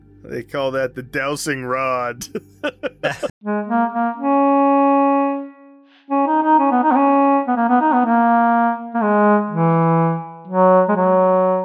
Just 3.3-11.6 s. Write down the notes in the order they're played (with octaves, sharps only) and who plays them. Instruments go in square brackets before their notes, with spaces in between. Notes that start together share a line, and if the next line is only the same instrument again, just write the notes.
[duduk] G#3
A#3
A#3
C#4
C#4
D#4
D#4
C#4
B3
D#4
B3
C#4
B3
A#3
B3
D#4
B3
A#3
A#3
G#3
E3
F#3
G#3
F#3